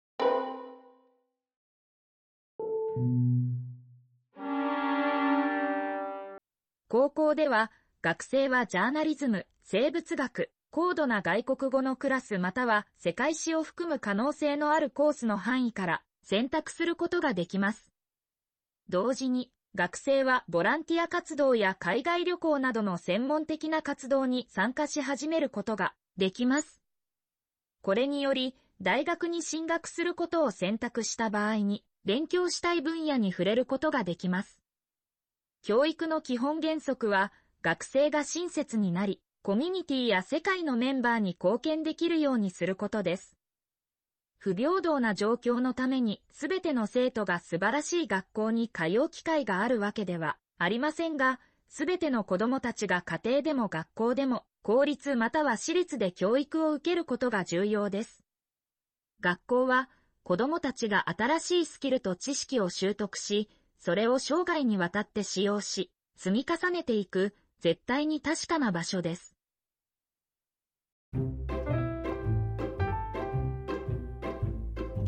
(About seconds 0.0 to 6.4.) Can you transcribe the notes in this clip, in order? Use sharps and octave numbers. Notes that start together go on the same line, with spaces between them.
C4 B4
A4
B2
G3 C#4 D4 A#4